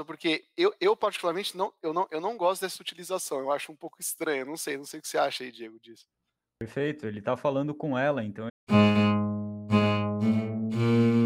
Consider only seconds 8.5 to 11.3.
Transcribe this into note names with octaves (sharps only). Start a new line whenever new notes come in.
G#2 G#3
G#2 G#3
A2 A3
A#2 A#3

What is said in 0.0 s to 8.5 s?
porque eu, eu particularmente não eu, não, eu não gosto dessa utilização, eu acho um pouco estranho, não sei, não sei o que você acha aí, Diego, disso. Perfeito, ele está falando com ela, então